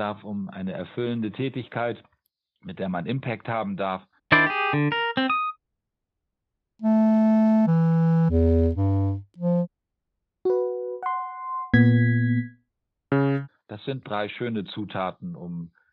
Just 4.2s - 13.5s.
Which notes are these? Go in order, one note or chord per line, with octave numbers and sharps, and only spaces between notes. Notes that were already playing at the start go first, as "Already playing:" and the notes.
D#3 D4 E4 C5 D5
G4 G#4
D3
A#4
C4
D#6
A3
E3
E2
G2
F3
F#4 B4
F#5 C6
A#2 B3 G#6 B6
C#3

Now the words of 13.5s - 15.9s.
das sind drei schöne Zutaten, um